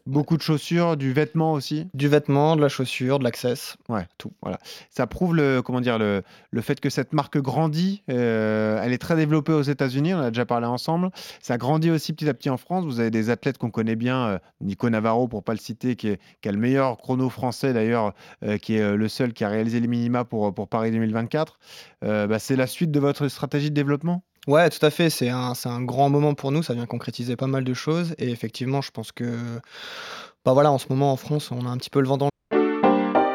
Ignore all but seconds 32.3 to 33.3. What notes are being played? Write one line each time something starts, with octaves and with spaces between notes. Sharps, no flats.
A3 D4 F#4 A4
G3 A#3 D4 G4 C5
C4 D#4 G4 A#4 D5